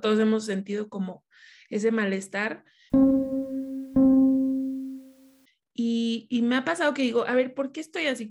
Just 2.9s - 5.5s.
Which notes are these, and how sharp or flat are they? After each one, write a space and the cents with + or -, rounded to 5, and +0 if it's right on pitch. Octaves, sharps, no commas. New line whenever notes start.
C4 +40
C4 +25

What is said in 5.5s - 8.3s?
Y, y, me ha pasado que digo, a ver, ¿por qué estoy así?